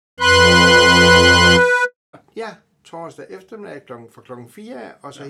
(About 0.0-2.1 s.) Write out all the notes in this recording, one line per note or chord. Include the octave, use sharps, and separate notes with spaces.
F2 B4 C6 F#6